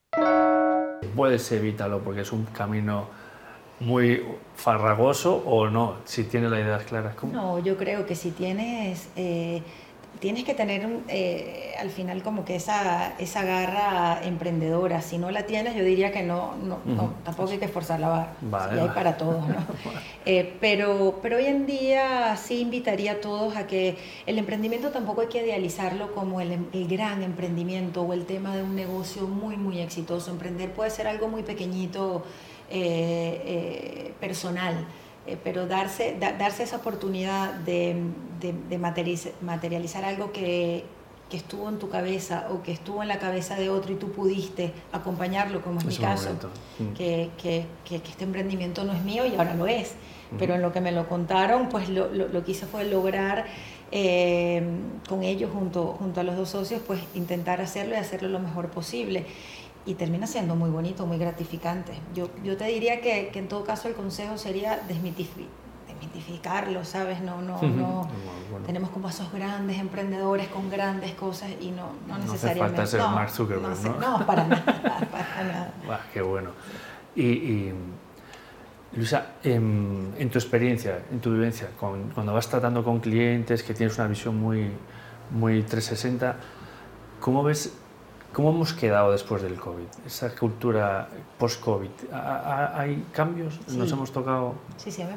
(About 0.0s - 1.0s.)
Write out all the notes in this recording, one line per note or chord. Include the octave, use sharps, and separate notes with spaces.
D#4 C#5 E5 F#5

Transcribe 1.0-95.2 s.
puedes, evítalo porque es un camino muy farragoso o no, si tienes las ideas claras. No, yo creo que si tienes... Eh, tienes que tener eh, al final como que esa, esa garra emprendedora. Si no la tienes, yo diría que no, no, tampoco hay que esforzar la barra. y hay para todos, ¿no? Eh, pero, pero hoy en día sí invitaría a todos a que el emprendimiento tampoco hay que idealizarlo como el, el gran emprendimiento o el tema de un negocio muy, muy exitoso. Emprender puede ser algo muy pequeñito, eh, personal eh, pero darse, darse esa oportunidad de, de, materializar algo que, que, estuvo en tu cabeza o que estuvo en la cabeza de otro y tú pudiste acompañarlo, como es mi caso, mm. que, que, que, este emprendimiento no es mío y ahora lo es, pero en lo que me lo contaron, pues lo, lo, lo que hice fue lograr eh, con ellos, junto, junto a los dos socios, pues intentar hacerlo y hacerlo lo mejor posible y termina siendo muy bonito, muy gratificante. Yo, yo te diría que, que en todo caso el consejo sería desmitificarlo, ¿sabes? No, no, no. Tenemos como esos grandes emprendedores con grandes cosas y no, no, necesariamente. No hace falta ser Mark Zuckerberg, ¿no? No, para nada, para nada. qué bueno. Y, y Luisa, en, en, tu experiencia, en tu vivencia, con, cuando vas tratando con clientes que tienes una visión muy, muy 360, ¿cómo ves ¿Cómo hemos quedado después del COVID? Esa cultura post-COVID. ¿Hay cambios? ¿Nos hemos tocado? Sí, sí, me